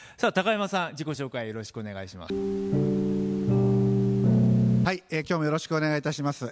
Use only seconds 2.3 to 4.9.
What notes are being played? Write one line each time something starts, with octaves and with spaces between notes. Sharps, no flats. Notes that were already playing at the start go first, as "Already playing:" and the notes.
Already playing: G3 C#4 G4
C#3 G3 D4 F#4 A4
B2 G3 D4 G4
B2 F#3 A3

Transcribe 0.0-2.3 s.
さあ高山さん自己紹介よろしくお願いします。